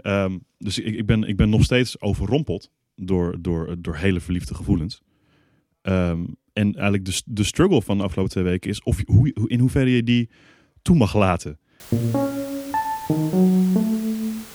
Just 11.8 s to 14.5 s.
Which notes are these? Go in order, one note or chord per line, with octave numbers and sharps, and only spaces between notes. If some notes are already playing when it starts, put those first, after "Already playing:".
A#2
C#4
A5
D#3
F#3
A3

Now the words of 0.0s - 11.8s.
Ehm, dus ik, ik, ben, ik ben nog steeds overrompeld door, door, door hele verliefde gevoelens. Ehm, en eigenlijk de, de struggle van de afgelopen twee weken is of, hoe, in hoeverre je die toe mag laten.